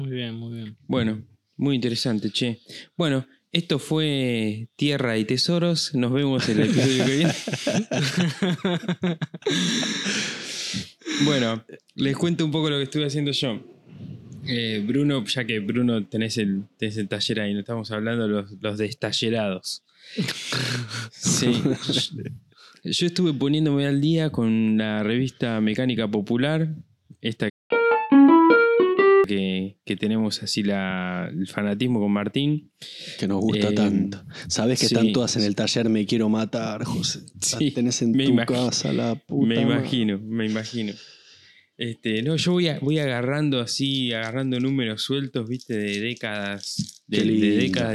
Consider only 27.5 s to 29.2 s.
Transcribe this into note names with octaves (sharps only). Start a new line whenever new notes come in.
A#4
A5
C#4
E4
A#4
F#4
G4